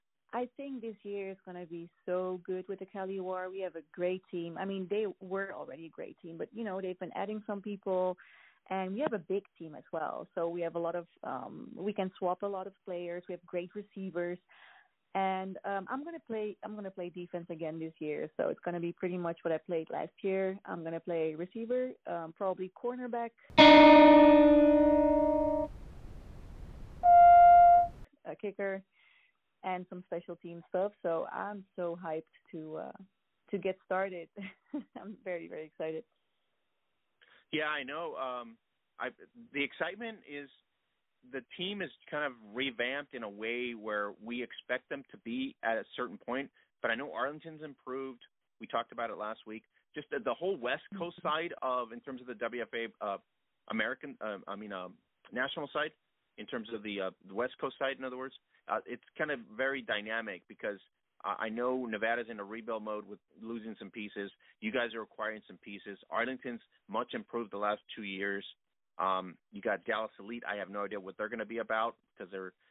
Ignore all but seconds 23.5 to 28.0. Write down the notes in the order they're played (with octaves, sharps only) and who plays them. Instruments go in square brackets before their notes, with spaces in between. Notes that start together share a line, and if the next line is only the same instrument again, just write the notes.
[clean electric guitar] D4 D#4
[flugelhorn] F5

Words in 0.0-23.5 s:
I think this year is going to be so good with the Cali War. We have a great team. I mean, they were already a great team, but you know they've been adding some people, and we have a big team as well. So we have a lot of um, we can swap a lot of players. We have great receivers, and um, I'm to play I'm to play defense again this year. So it's to be pretty much what I played last year. I'm to play receiver, um, probably cornerback,